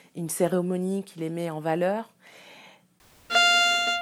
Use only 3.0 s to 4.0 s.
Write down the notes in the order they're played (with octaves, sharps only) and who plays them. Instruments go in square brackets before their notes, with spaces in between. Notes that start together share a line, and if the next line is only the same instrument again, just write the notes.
[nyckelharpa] F5